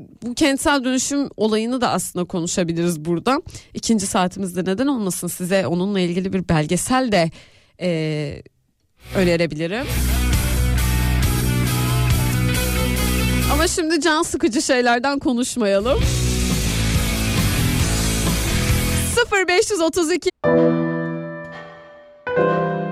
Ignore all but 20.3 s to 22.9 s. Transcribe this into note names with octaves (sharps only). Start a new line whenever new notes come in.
E3 B3 E4 D5
B4
E3 G3 D4 F4 C5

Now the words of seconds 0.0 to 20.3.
bu kentsel dönüşüm olayını da aslında konuşabiliriz burada. İkinci saatimizde neden olmasın size onunla ilgili bir belgesel de e, önerebilirim. Ama şimdi can sıkıcı şeylerden konuşmayalım. 0532